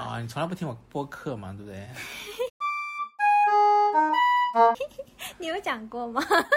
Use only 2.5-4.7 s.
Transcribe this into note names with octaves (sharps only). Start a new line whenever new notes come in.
D6
G#5
G#4
D#4
B5
A#3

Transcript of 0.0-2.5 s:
啊，你从来不听我播客嘛，对不对？